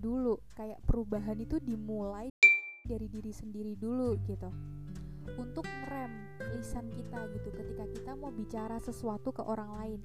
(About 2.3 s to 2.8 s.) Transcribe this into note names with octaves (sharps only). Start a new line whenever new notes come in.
D7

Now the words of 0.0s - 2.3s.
dulu. Kayak perubahan itu dimulai